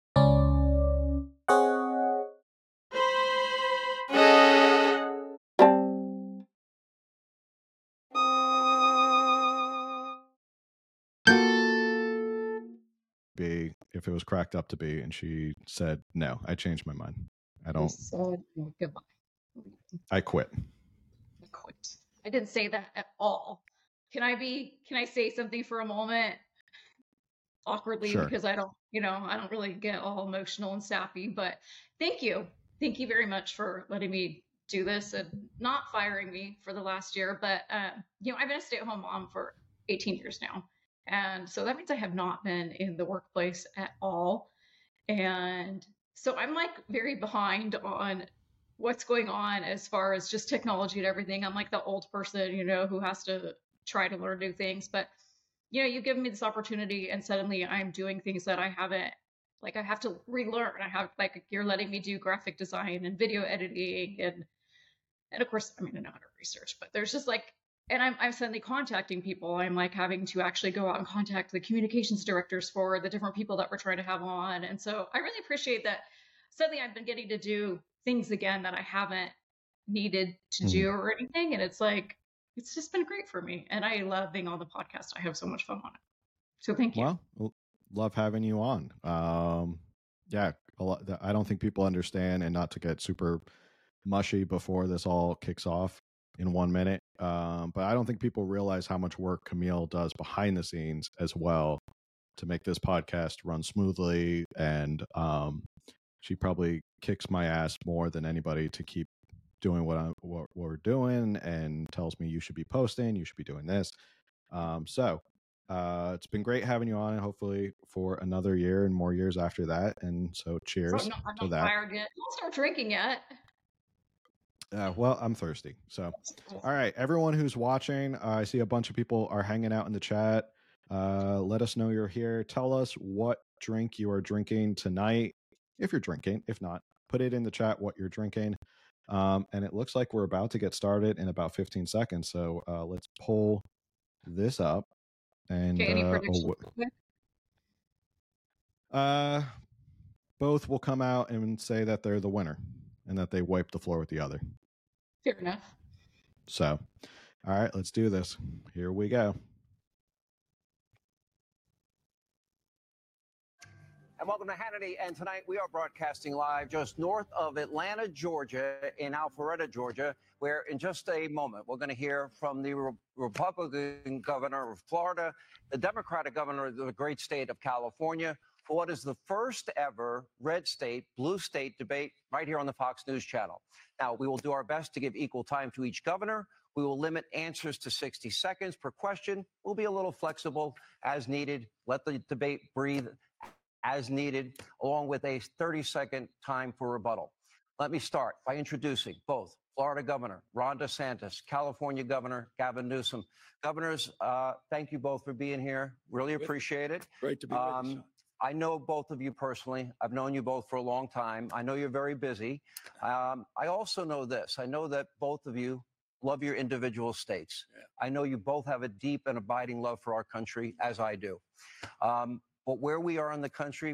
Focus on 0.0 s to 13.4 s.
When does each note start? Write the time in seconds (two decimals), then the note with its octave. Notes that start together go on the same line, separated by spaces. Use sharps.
0.16 C#2 C#4 D5
1.48 C4 G#4 C#5 D#5 F#5
2.95 C5 B5
4.11 C#4 G#4 A4 D#5 F#5
5.59 G3 C4 A5
8.15 C4 D#6
11.27 A#3 F4 F#4 A4 G6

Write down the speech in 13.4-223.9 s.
be, if it was cracked up to be. And she said, no, I changed my mind. I don't. said goodbye. I quit. I quit. I didn't say that at all. Can I be? Can I say something for a moment? Awkwardly, Sure. because I don't, you know, I don't really get all emotional and sappy. But thank you, thank you very much for letting me do this and not firing me for the last year. But uh, you know, I've been a stay-at-home mom for 18 years now, and so that means I have not been in the workplace at all. And so I'm like very behind on what's going on as far as just technology and everything. I'm like the old person, you know, who has to try to learn new things. But, you know, you give me this opportunity and suddenly I'm doing things that I haven't, like, I have to relearn. I have, like, you're letting me do graphic design and video editing. And, and of course, I mean, I know how to research, but there's just like, and I'm, I'm suddenly contacting people. I'm like having to actually go out and contact the communications directors for the different people that we're trying to have on. And so I really appreciate that suddenly I've been getting to do things again that I haven't needed to hmm. do or anything. And it's like, it's just been great for me. And I love being on the podcast. I have so much fun on it. So thank you. Well, love having you on. Um, yeah, lot, I don't think people understand, and not to get super mushy before this all kicks off in one minute. Um, but I don't think people realize how much work Camille does behind the scenes as well to make this podcast run smoothly. And um, she probably kicks my ass more than anybody to keep doing what what, what we're doing and tells me you should be posting, you should be doing this. Um, so uh, it's been great having you on, and hopefully for another year and more years after that. And so, cheers I'm not, I'm to not that. fired yet. Don't start drinking yet. Uh, well, I'm thirsty. So, all right, everyone who's watching, uh, I see a bunch of people are hanging out in the chat. Uh, let us know you're here. Tell us what drink you are drinking tonight, if you're drinking. If not, put it in the chat what you're drinking. Um, and it looks like we're about to get started in about 15 seconds. So uh, let's pull this up. And Okay, any uh, predictions? oh, uh, both will come out and say that they're the winner and that they wiped the floor with the other. Fair enough. So, all right, let's do this. Here we go. And welcome to Hannity. And tonight we are broadcasting live just north of Atlanta, Georgia, in Alpharetta, Georgia, where in just a moment we're going to hear from the Re- Republican governor of Florida, the Democratic governor of the great state of California, for what is the first ever red state, blue state debate right here on the Fox News channel. Now, we will do our best to give equal time to each governor. We will limit answers to 60 seconds per question. We'll be a little flexible as needed. Let the debate breathe as needed, along with a 30 second time for rebuttal. Let me start by introducing both Florida Governor Ron DeSantis, California Governor Gavin Newsom. Governors, uh, thank you both for being here. Really appreciate it. Great to be you. Um, I know both of you personally. I've known you both for a long time. I know you're very busy. Um, I also know this. I know that both of you love your individual states. Yeah. I know you both have a deep and abiding love for our country, as I do. Um, but where we are in the country,